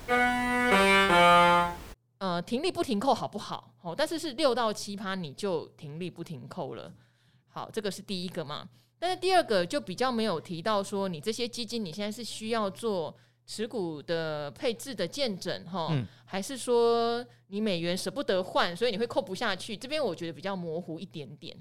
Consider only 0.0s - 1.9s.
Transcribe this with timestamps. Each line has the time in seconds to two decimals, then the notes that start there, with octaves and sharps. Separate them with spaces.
0.09 B3
0.70 G3
1.09 F3